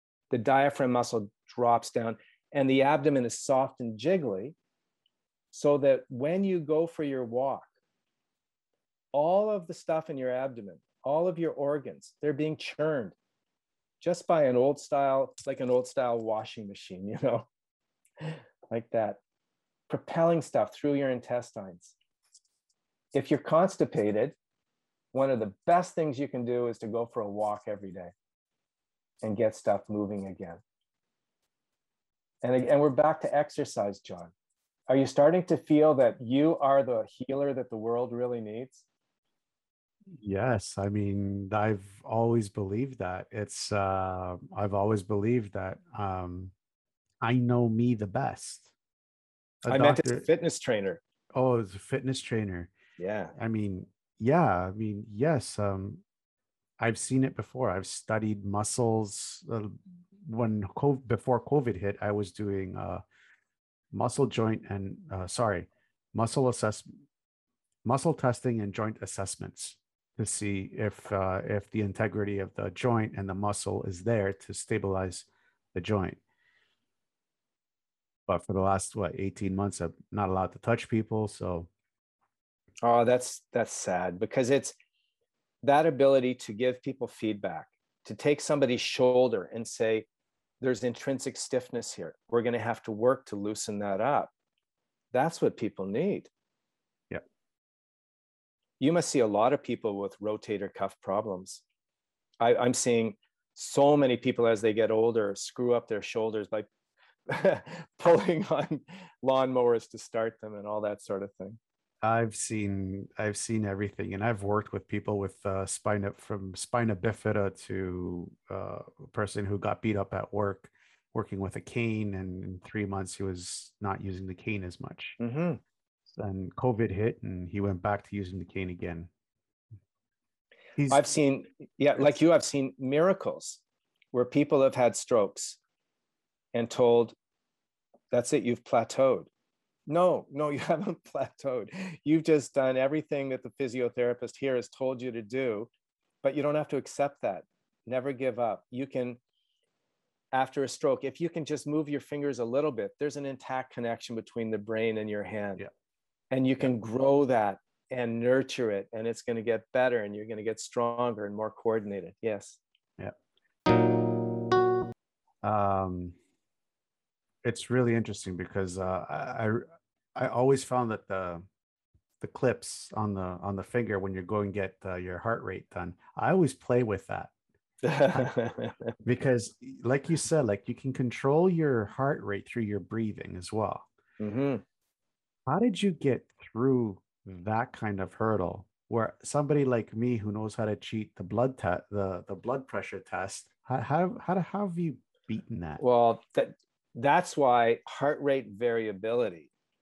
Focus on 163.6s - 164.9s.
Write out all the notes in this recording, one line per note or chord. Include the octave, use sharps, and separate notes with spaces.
A#2 F#3 D#4
F#4